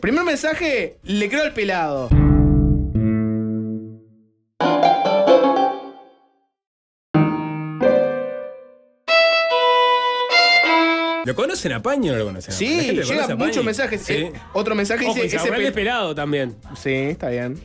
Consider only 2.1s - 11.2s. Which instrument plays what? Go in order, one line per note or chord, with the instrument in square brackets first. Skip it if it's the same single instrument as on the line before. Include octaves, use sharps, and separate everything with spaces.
[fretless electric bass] E1 C2 D3
A2
[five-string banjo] E3 B3 D4 F4
F5 G5
G3 A4 D5
C#4 E4 F4 B4 C5
C#4
G4
[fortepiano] D#3
B3 C5 D5
[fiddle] E5
B4
F5
E4